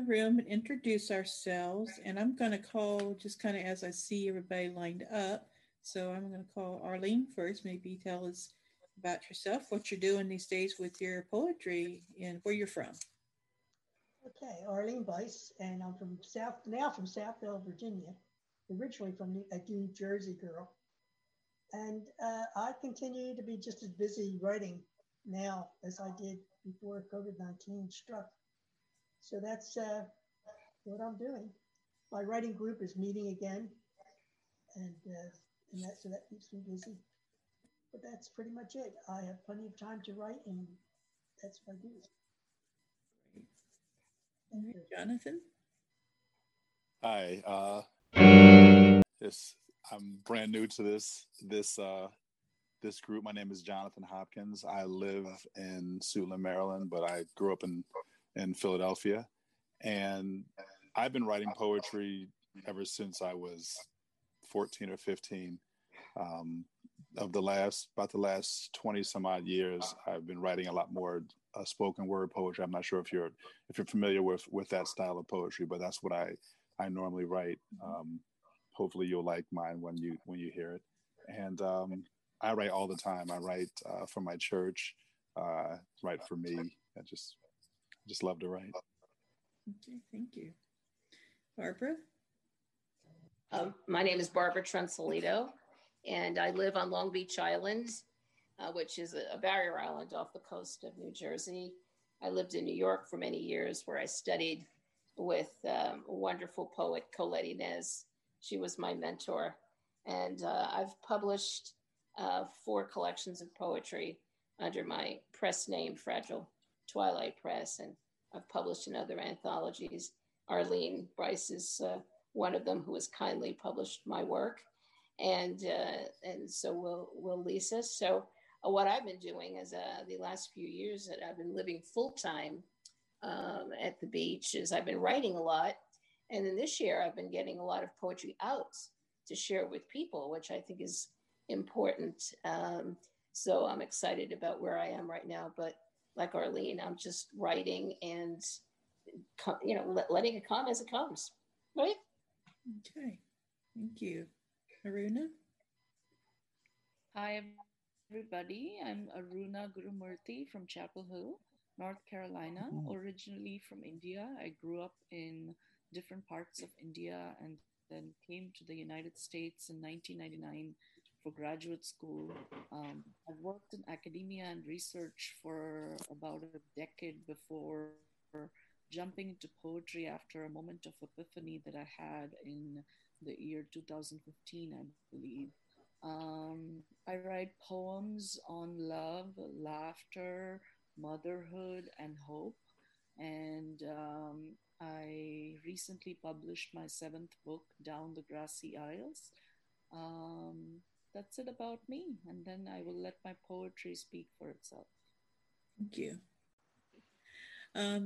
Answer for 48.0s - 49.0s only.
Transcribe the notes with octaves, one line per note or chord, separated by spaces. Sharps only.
G2 F#3 A#4